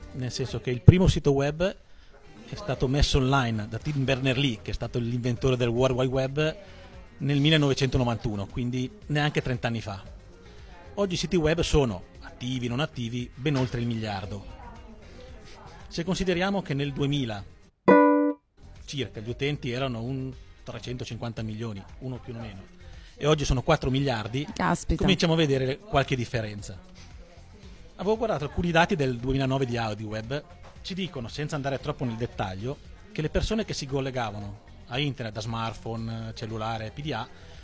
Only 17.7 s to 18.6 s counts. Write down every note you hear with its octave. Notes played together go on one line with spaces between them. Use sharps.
D4 B4